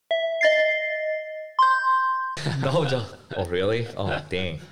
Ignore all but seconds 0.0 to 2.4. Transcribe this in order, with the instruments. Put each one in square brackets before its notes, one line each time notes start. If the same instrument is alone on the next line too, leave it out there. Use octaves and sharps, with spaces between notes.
[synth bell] E5
D#5 A6 C7
C6 G6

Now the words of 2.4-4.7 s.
然后就，Oh really？Oh dang。